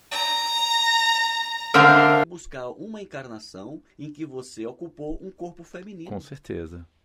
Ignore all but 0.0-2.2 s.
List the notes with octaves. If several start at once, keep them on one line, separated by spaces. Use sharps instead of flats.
A#5
D3 D4 A#4 C5 E5 F5